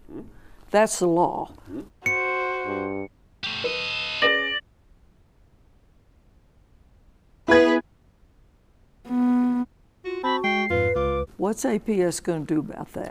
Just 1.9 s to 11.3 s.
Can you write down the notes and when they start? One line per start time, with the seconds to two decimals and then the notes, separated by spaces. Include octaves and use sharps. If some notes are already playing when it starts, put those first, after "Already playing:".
2.06 F#4 C5 C#7
2.66 G2
3.44 A3 G4
3.64 A4 B4 D#5
4.22 C#4 G#4 B4 D5 A#6 F#7
7.48 B3 E4 G#4 B4 G#6
9.08 B3
10.05 F4 F#4
10.24 C4 F#4 A5 B5
10.44 G#3 G5 C7
10.70 F2 G#2 F4 B4
10.95 C#2 F4 D6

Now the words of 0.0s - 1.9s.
Mm-hmm. That's the law. Mm-hmm.